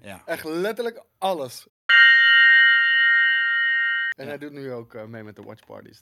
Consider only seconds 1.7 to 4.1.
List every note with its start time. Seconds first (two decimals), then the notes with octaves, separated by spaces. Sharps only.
1.89 F6 G6 A#6 C7 F7 F#7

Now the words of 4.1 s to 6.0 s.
En hij doet nu ook eh, mee met de watchparties.